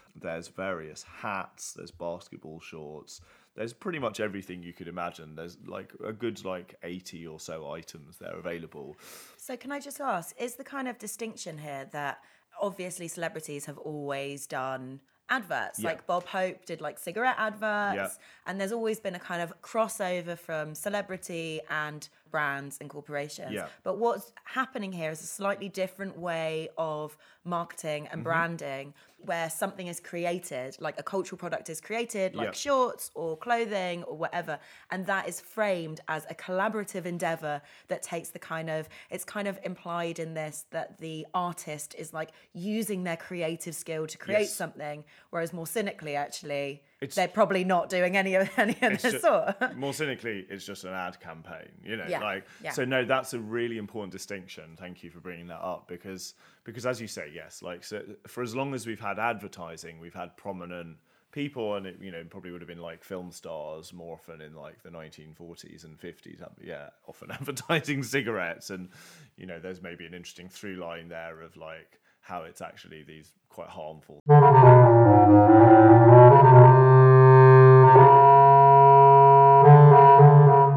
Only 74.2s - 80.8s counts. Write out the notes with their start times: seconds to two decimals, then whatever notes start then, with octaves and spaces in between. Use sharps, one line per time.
74.29 D3
74.41 C#3
74.52 C3
74.64 B2
74.84 A#2
75.05 G#2
75.26 G#2
75.47 A2
75.60 A#2
75.67 A2
75.89 A#2
75.99 A#2
76.09 B2
76.30 C#3
76.42 C3
76.53 B2
76.64 C3
77.85 C3
77.97 C#3
79.63 D3
79.92 C#3
80.19 D3
80.47 C#3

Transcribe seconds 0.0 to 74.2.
There's various hats. There's basketball shorts. There's pretty much everything you could imagine. There's like a good like 80 or so items there available. So can I just ask, is the kind of distinction here that obviously celebrities have always done adverts. Yeah. Like Bob Hope did like cigarette adverts. Yeah. And there's always been a kind of crossover from celebrity and brands and corporations. Yeah. But what's happening here is a slightly different way of marketing Mm-hmm. and branding where something is created, like a cultural product is created, like Yeah. shorts or clothing or whatever. And that is framed as a collaborative endeavor that takes the kind of, it's kind of implied in this that the artist is like using their creative skill to create Yes. something, whereas more cynically, actually, It's- they're probably not doing any of any of It's this ju- sort. more cynically, it's just an ad campaign, you know. Yeah, Like yeah. so, no, that's a really important distinction. Thank you for bringing that up because because as you say, yes, like so for as long as we've had advertising, we've had prominent people, and it you know probably would have been like film stars more often in like the 1940s and 50s. um, Yeah, often advertising cigarettes, and you know there's maybe an interesting through line there of like how it's actually these quite harmful